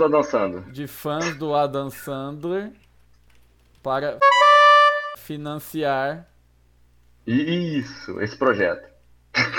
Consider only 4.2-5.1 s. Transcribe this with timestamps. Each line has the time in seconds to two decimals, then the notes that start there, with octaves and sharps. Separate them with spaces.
4.22 C#5
4.31 B5
4.41 D5